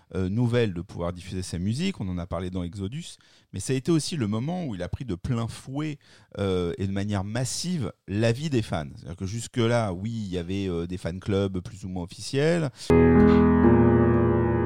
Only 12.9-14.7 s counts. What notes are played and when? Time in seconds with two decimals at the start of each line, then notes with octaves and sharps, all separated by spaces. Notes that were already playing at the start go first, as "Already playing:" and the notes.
Already playing: E2 B2 G#4
13.15 G#3
13.63 A#2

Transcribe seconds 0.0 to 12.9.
nouvelle de pouvoir diffuser sa musique. On en a parlé dans Exodus, mais ça a été aussi le moment où il a pris de plein fouet et de manière massive l'avis des fans. C'est-à-dire que jusque là, oui, il y avait des fan clubs plus ou moins officiels.